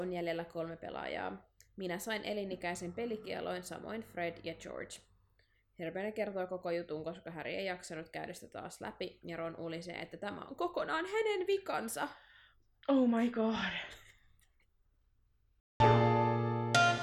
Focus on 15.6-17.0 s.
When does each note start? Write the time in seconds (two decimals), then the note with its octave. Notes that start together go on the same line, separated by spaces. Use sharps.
15.80 A#2 G#4 A4 D5 A5
16.75 F4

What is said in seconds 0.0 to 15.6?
on jäljellä kolme pelaajaa. Minä sain elinikäisen pelikieloin, samoin Fred ja George. Hermione kertoo koko jutun, koska Harry ei jaksanut käydä sitä taas läpi, ja Ron ulisee, että tämä on kokonaan hänen vikansa. Oh my god.